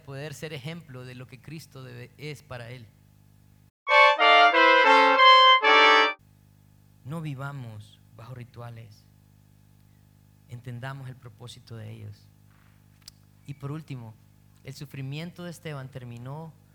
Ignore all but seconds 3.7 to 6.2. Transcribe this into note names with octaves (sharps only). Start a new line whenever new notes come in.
C5 D5 A5 C#6
D#4 A4 D5 D#5 F5
E4 B4 C5
C#4 A4 C5
C5 C#5 C6
D4 D#4 G4 A4 C#5 D5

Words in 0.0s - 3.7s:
poder ser ejemplo de lo que Cristo es para Él.